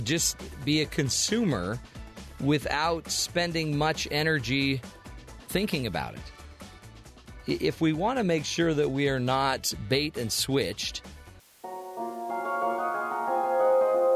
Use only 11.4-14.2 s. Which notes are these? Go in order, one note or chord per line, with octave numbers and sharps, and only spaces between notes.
F#3 F#5 A#5
A#3 F4
F#3 F5 G#5
C#5 F5
A#3 F4 C#5 F5
D#5 F#5
G#3 F5 G#5
F#5 A#5
C4 F4 F5 G#5
F5 G#5
G#3 D#5 F#5
C5 D#5
C4 F4